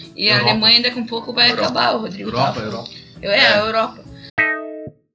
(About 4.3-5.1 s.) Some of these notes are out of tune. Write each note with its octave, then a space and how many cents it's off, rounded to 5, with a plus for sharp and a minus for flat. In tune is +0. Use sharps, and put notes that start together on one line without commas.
D#4 +0 A4 +0 E5 +0